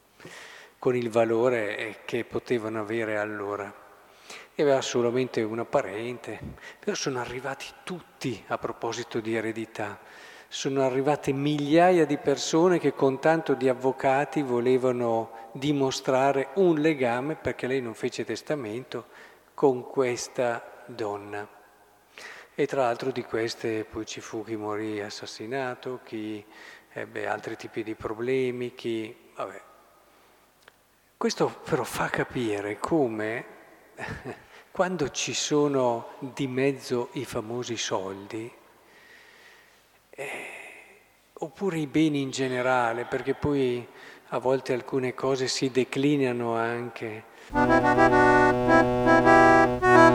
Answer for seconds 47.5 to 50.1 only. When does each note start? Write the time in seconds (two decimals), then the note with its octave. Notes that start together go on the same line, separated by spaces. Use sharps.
47.54 B2 B3 D4
47.68 C4 E4
47.83 D4 F#4
47.97 E4 G4
48.11 D4 F#4
48.67 C4 E4
49.05 C4 E4
49.24 E4 G4
49.82 B2 F#4
49.95 E4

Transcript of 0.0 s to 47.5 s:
con il valore che potevano avere allora. E aveva solamente una parente, però sono arrivati tutti a proposito di eredità. Sono arrivate migliaia di persone che con tanto di avvocati volevano dimostrare un legame perché lei non fece testamento con questa donna. E tra l'altro di queste poi ci fu chi morì assassinato, chi ebbe altri tipi di problemi, chi... Vabbè. Questo però fa capire come quando ci sono di mezzo i famosi soldi, eh, oppure i beni in generale, perché poi a volte alcune cose si declinano anche,